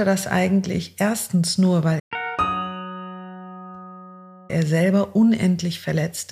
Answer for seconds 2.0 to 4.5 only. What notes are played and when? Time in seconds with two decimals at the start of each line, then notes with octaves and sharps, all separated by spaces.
2.13 A#4 F#5
2.39 F#3 D#6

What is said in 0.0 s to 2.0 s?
das eigentlich erstens nur, weil